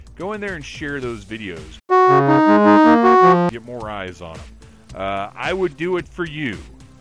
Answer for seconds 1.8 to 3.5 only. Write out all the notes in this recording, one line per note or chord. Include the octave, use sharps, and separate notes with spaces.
F#4
C#3
D#4
G#3
D#4
A#3
F#4
F3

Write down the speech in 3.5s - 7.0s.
Get more eyes on them. Uh, I would do it for you.